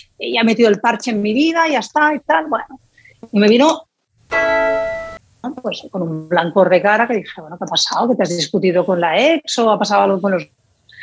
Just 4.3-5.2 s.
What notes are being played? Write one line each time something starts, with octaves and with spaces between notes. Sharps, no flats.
C#4 E4 A4 E5